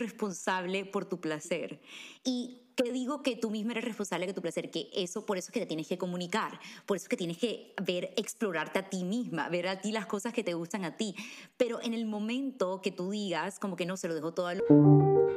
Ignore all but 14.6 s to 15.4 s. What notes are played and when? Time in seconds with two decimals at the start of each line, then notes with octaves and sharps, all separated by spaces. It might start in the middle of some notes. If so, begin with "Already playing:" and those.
Already playing: A#4
14.69 D3
14.84 G4
15.00 G4
15.15 A#4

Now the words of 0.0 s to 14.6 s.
responsable por tu placer. Y que digo que tú misma eres responsable de tu placer, que eso, por eso es que te tienes que comunicar, por eso es que tienes que ver, explorarte a ti misma, ver a ti las cosas que te gustan a ti. Pero en el momento que tú digas, como que no se lo dejo todo al